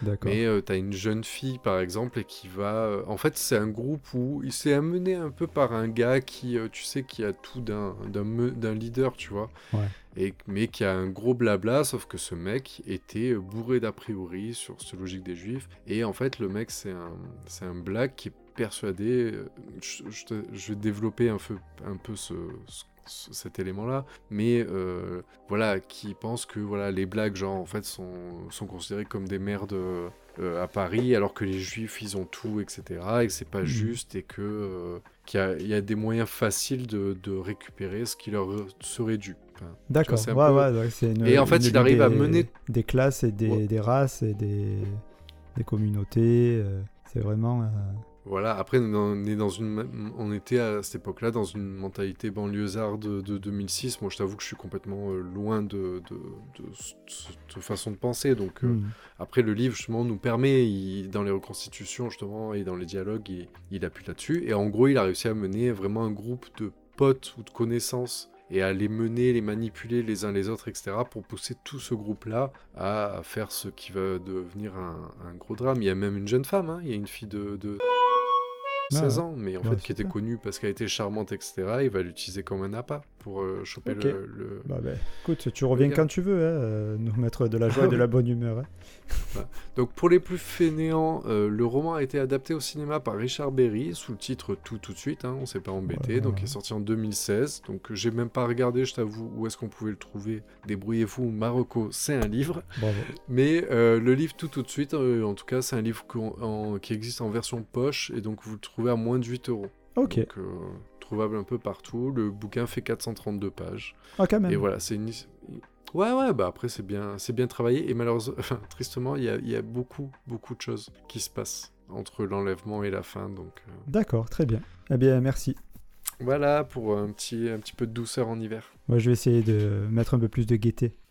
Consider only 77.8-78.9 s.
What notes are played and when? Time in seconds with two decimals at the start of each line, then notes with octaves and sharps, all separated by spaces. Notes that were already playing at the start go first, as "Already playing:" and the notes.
Already playing: B4
77.88 B5
78.06 C#6
78.25 C#6
78.64 C#5